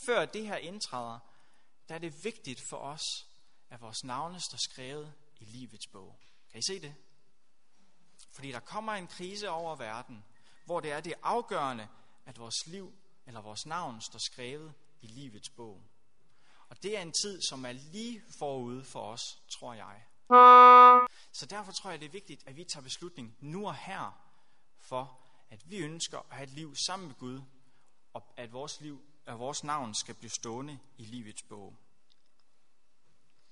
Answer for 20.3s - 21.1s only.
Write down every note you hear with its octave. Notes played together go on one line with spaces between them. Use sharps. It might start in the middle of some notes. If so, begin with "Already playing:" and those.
B3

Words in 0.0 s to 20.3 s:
før det her indtræder, der er det vigtigt for os, at vores navne står skrevet i livets bog. Kan I se det? Fordi der kommer en krise over verden, hvor det er det afgørende, at vores liv eller vores navn står skrevet i livets bog. Og det er en tid, som er lige forude for os, tror jeg.